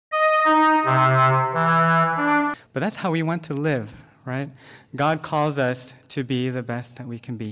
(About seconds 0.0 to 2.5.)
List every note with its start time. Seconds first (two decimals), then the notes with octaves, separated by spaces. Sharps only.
0.12 D#5
0.45 D#4
0.86 C3
1.54 E3
2.17 D4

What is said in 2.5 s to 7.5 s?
But that's how we want to live, right? God calls us to be the best that we can be.